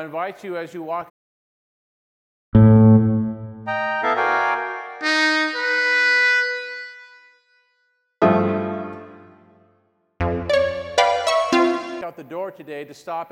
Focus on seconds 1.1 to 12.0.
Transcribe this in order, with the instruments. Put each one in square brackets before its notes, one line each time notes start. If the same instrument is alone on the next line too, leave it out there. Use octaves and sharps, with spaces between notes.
[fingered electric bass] A2
[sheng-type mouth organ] D#5 G5 A#5
B3 E4 A4 E5 F5 A5
F#4 A#4 D5 F5 G5 G#5
[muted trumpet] D#4
B4
[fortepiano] G2 F3 A3 F4 E5 D#6
[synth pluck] F2
C#5 D5
B4 D5 F5 G5 B5
E5 C#6
C4 F4